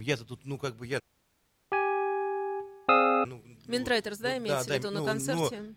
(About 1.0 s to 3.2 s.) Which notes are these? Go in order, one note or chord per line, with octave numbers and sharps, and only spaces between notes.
G4 G#5
C4 G#4 D5 F5 D#6 E6